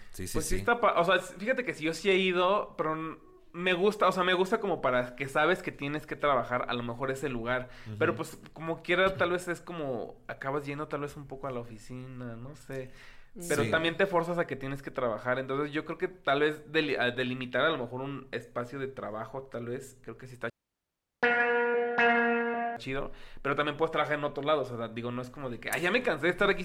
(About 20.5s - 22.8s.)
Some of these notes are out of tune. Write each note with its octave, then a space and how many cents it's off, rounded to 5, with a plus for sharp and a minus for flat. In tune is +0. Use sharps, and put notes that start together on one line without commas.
A#3 +40
A#3 +10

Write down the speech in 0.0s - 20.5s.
Sí, sí, Pues sí, sí. está pa- O sea, fíjate que si yo sí he ido, pero me gusta, o sea, me gusta como para que sabes que tienes que trabajar a lo mejor ese lugar. Pero pues como quiera, tal vez es como acabas yendo tal vez un poco a la oficina, no sé. Pero Sí. también te forzas a que tienes que trabajar. Entonces yo creo que tal vez a delimitar a lo mejor un espacio de trabajo, tal vez, creo que sí está